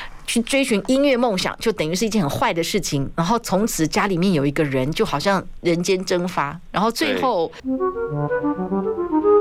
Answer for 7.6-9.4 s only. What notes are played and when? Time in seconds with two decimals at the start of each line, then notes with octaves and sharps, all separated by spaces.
7.65 C4
7.79 F#4
7.94 A#4
8.09 D3
8.29 B4
8.42 D4
8.57 F#3
8.70 G3
8.84 A4
8.96 F4
9.11 D#4
9.23 G#4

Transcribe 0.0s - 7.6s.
去追寻音乐梦想，就等于是一件很坏的事情。然后从此家里面有一个人，就好像人间蒸发。然后最后